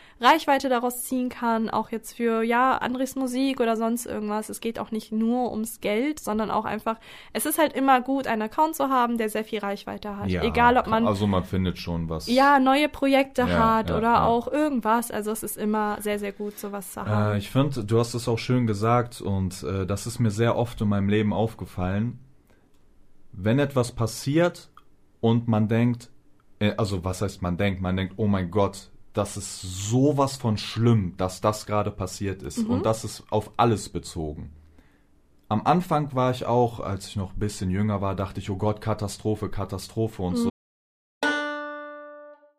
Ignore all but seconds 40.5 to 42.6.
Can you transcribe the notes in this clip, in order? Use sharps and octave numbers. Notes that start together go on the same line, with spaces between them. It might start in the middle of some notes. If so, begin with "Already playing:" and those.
D4